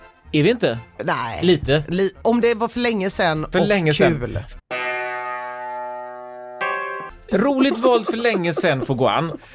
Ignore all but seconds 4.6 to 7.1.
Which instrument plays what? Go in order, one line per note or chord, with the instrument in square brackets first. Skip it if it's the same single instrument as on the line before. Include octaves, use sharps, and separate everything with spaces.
[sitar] B2
[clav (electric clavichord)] G4 C5 C#5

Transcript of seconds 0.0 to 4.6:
Är vi inte? Nej. Lite. Li- om det var för länge sedan För och länge sedan. kul.